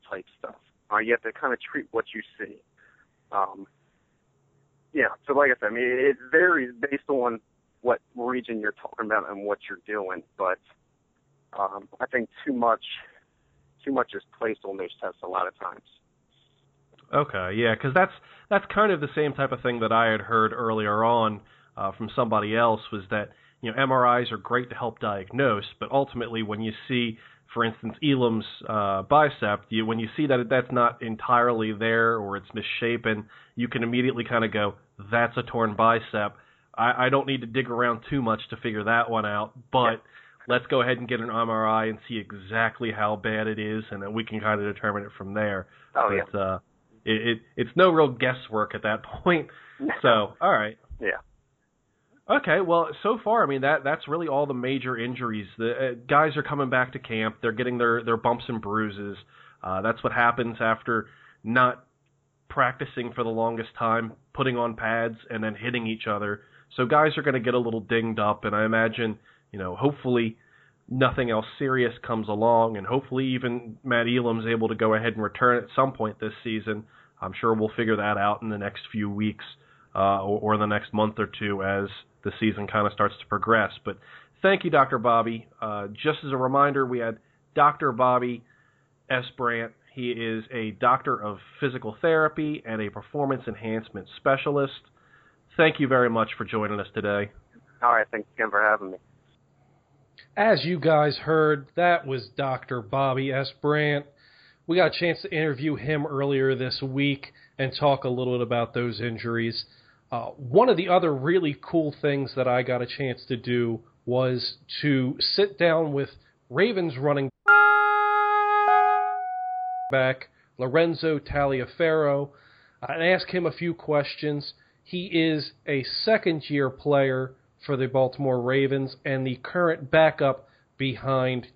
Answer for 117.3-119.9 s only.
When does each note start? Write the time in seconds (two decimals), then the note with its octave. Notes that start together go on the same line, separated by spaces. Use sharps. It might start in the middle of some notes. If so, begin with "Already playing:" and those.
117.48 G#4 F6
118.68 F#5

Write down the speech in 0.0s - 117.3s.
type stuff. Uh, you have to kind of treat what you see. Um, yeah, so like I said, I mean, it varies based on what region you're talking about and what you're doing. But um, I think too much, too much is placed on those tests a lot of times. Okay, yeah, because that's that's kind of the same type of thing that I had heard earlier on uh, from somebody else was that you know MRIs are great to help diagnose, but ultimately when you see, for instance, Elam's uh, bicep, you, when you see that that's not entirely there or it's misshapen, you can immediately kind of go, "That's a torn bicep." I, I don't need to dig around too much to figure that one out, but. Yeah. Let's go ahead and get an MRI and see exactly how bad it is, and then we can kind of determine it from there. Oh but, uh, it, it it's no real guesswork at that point. So, all right. Yeah. Okay, well, so far, I mean that that's really all the major injuries. The uh, guys are coming back to camp. They're getting their their bumps and bruises. Uh, that's what happens after not practicing for the longest time, putting on pads and then hitting each other. So guys are going to get a little dinged up, and I imagine, you know, hopefully nothing else serious comes along, and hopefully even Matt Elam's able to go ahead and return at some point this season. I'm sure we'll figure that out in the next few weeks uh, or, or the next month or two as the season kind of starts to progress. But thank you, Dr. Bobby. Uh, just as a reminder, we had Dr. Bobby S. Brandt. He is a doctor of physical therapy and a performance enhancement specialist. Thank you very much for joining us today. All right. Thanks again for having me. As you guys heard, that was Dr. Bobby S. Brandt. We got a chance to interview him earlier this week and talk a little bit about those injuries. Uh, one of the other really cool things that I got a chance to do was to sit down with Ravens running